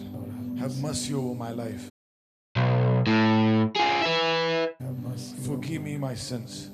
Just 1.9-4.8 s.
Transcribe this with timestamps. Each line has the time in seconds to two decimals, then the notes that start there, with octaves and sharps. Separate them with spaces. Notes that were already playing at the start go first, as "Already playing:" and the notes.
2.56 B1
3.07 A2
3.76 F4 G#4
4.02 B4 E5